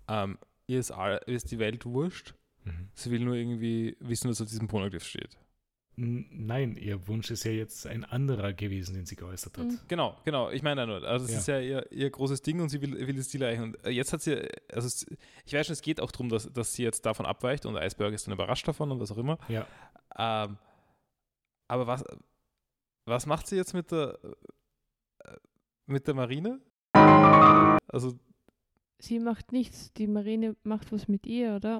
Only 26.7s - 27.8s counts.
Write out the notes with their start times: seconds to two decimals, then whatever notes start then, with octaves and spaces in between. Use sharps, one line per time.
26.95 G#2 D#3 F#3 B5
27.08 C6
27.23 D6
27.33 C#6
27.41 D#6
27.46 D6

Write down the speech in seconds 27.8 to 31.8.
Also, Sie macht nichts, die Marine macht was mit ihr, oder?